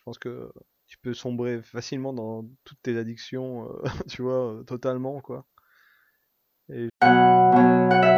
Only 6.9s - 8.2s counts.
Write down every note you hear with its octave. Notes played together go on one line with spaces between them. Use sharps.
B2 F#3 F#5
B2 F#3
F#5
E5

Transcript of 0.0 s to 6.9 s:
pense que tu peux sombrer facilement dans toutes tes addictions, tu vois, totalement, quoi. Et